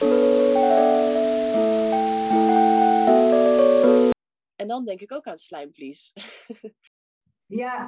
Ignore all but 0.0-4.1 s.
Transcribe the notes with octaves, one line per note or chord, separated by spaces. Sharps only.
B3 D4 A4 C#5
B4
C#5
C#5
G5
F#5
E5
B3 D4 A4 D5
E5
A3 E4 A4 E5
G5
A3 E4 A4 G5
F#5
G5
G5
F#5
B3 F#4 A4 E5
D5
D5
C#5
B3 F#4 A4 B4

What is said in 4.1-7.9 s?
En dan denk ik ook aan slijmvlies. Ja,